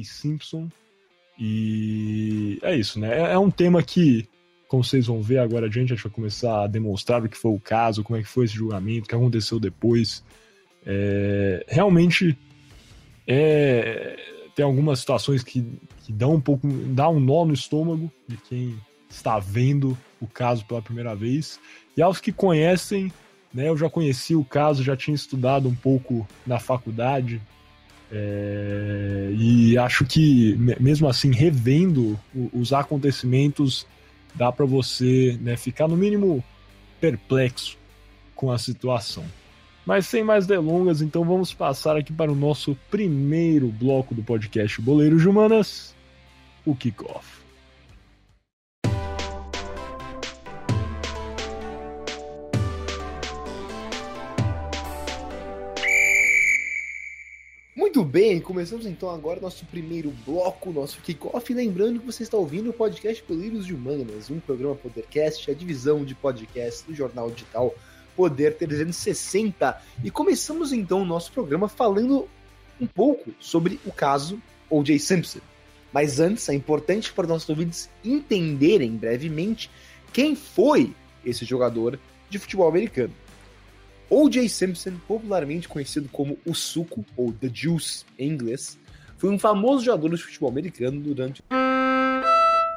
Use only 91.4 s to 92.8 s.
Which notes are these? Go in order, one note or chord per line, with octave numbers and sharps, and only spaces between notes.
C4
E5